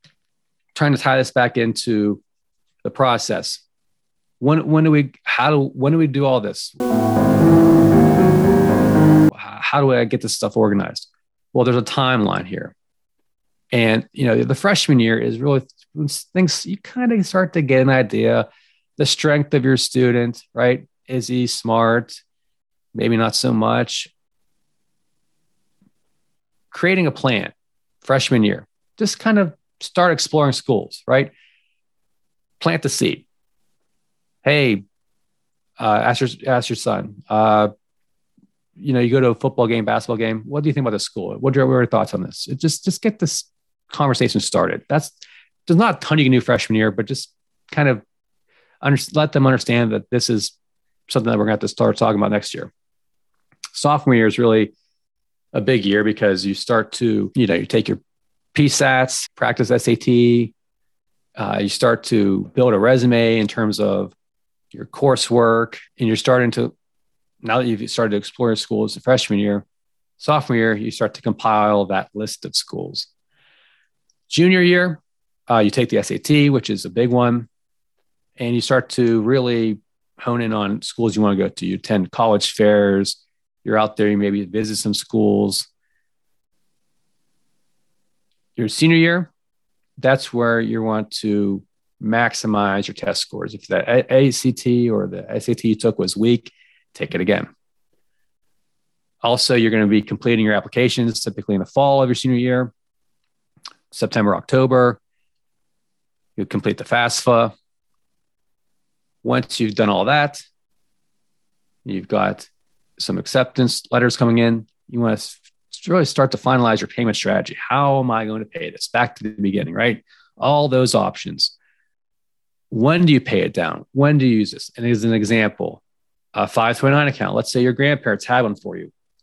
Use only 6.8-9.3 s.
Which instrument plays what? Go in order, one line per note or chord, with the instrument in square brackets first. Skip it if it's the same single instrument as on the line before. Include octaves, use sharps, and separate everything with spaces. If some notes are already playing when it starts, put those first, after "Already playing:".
Already playing: [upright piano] B3 F#4
A2
G#1
E3
G#1
D#2
F#3
D#2
G#1
D#3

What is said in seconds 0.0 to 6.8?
trying to tie this back into the process, when when do we how do when do we do all this?